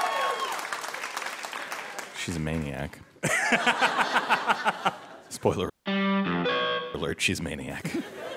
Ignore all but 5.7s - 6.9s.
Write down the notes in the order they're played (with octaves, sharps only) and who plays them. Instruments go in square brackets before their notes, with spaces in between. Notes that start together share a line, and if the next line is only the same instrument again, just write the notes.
[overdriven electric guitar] G3
F2
B4 C#5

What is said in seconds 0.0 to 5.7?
She's a maniac. Spoiler